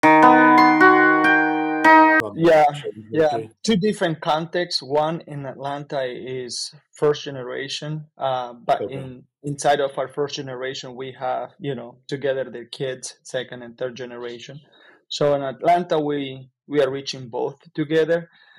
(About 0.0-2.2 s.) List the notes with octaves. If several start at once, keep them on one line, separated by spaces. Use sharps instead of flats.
D#3
B3
C6
F#4
G5
D#4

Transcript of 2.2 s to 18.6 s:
yeah yeah two different contexts one in atlanta is first generation uh, but okay. in inside of our first generation we have you know together the kids second and third generation so in atlanta we we are reaching both together.